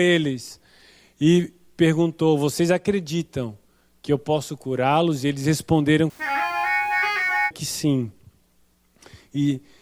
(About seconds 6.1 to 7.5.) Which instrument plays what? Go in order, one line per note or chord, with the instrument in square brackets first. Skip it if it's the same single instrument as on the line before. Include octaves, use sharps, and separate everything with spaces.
[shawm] D#4
[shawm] C#4 [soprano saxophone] G#5
[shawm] F4
[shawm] F4 [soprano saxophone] G#5
[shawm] F#4
F#4
G#4
F#4
[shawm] F#4 [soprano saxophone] G#5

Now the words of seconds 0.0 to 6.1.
eles e perguntou: Vocês acreditam que eu posso curá-los? E eles responderam